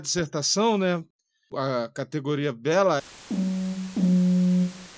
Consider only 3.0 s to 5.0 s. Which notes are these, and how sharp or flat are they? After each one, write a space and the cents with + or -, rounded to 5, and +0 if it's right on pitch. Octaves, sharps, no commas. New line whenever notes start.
F#3 +20
F#3 -40